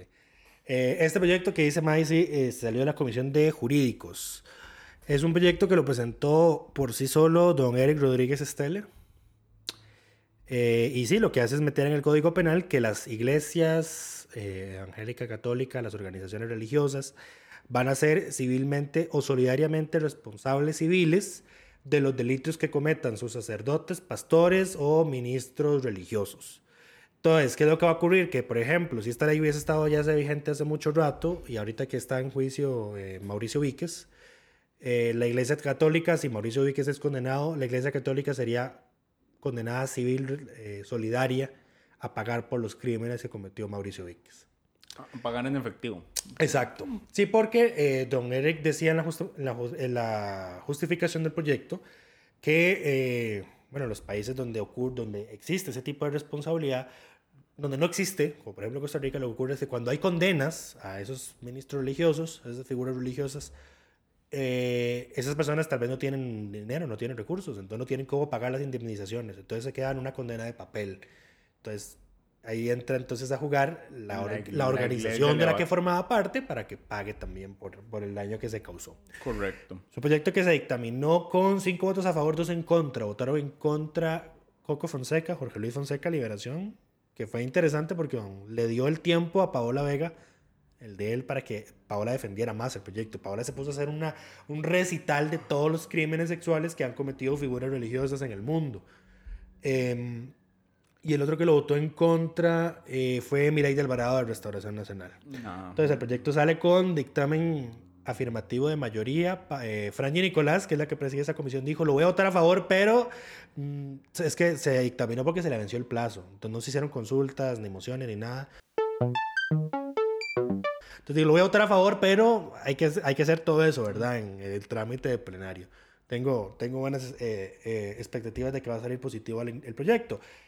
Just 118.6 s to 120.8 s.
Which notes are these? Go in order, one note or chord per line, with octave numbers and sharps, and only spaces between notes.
A4
B2
A5
G6
D#3
C#4
A4
D7
B2
G2
D5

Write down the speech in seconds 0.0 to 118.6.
Eh, este proyecto que dice Maisy eh, salió de la Comisión de Jurídicos. Es un proyecto que lo presentó por sí solo don Eric Rodríguez Steller. Eh, y sí, lo que hace es meter en el Código Penal que las iglesias eh, evangélica, católica, las organizaciones religiosas van a ser civilmente o solidariamente responsables civiles de los delitos que cometan sus sacerdotes, pastores o ministros religiosos. Entonces, ¿qué es lo que va a ocurrir? Que, por ejemplo, si esta ley hubiese estado ya vigente hace mucho rato y ahorita que está en juicio eh, Mauricio Víquez, eh, la Iglesia Católica, si Mauricio Víquez es condenado, la Iglesia Católica sería condenada civil eh, solidaria a pagar por los crímenes que cometió Mauricio Víquez. Pagar en efectivo. Exacto. Sí, porque eh, don Eric decía en la, en la en la justificación del proyecto que, eh, bueno, los países donde ocurre, donde existe ese tipo de responsabilidad, donde no existe, como por ejemplo Costa Rica, lo que ocurre es que cuando hay condenas a esos ministros religiosos, a esas figuras religiosas, eh, esas personas tal vez no tienen dinero, no tienen recursos, entonces no tienen cómo pagar las indemnizaciones, entonces se quedan una condena de papel. Entonces ahí entra entonces a jugar la, or- La- la la organización iglesia de la que formaba parte para que pague también por, por el daño que se causó. Correcto. Es un proyecto que se dictaminó con cinco votos a favor, dos en contra. Votaron en contra Coco Fonseca, Jorge Luis Fonseca, Liberación, que fue interesante porque bueno, le dio el tiempo a Paola Vega, el de él, para que Paola defendiera más el proyecto. Paola se puso a hacer una, un recital de todos los crímenes sexuales que han cometido figuras religiosas en el mundo. Eh, y el otro que lo votó en contra eh, fue Miray de Alvarado de Restauración Nacional. Entonces el proyecto sale con dictamen afirmativo de mayoría. Eh, Franji Nicolás, que es la que preside esa comisión, dijo, lo voy a votar a favor, pero mm, es que se dictaminó porque se le venció el plazo. Entonces no se hicieron consultas, ni mociones, ni nada.